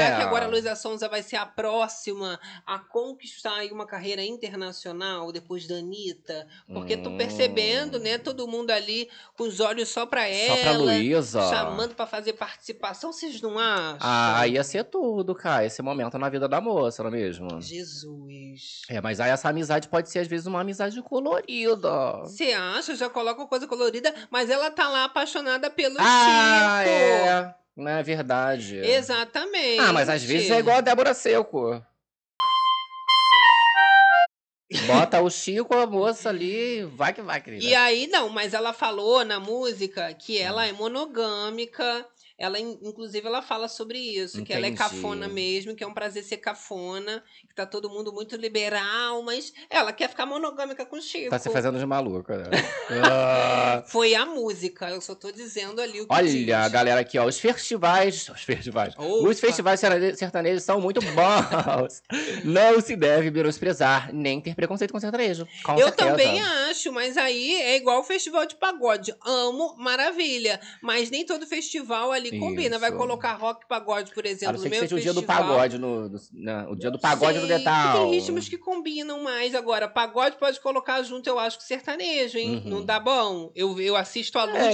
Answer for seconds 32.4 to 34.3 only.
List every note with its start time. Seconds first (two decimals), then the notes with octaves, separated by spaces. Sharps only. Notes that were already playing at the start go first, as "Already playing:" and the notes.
Already playing: C6
33.08 C6
33.32 B5
33.42 A#5
33.76 G5
34.11 F5